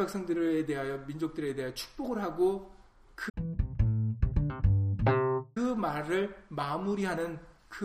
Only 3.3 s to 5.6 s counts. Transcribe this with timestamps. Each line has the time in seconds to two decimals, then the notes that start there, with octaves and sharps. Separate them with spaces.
3.37 E3
3.59 C3
3.79 A2
4.22 C3
4.36 D3
4.49 C3
4.64 G2
4.99 A2
5.06 C3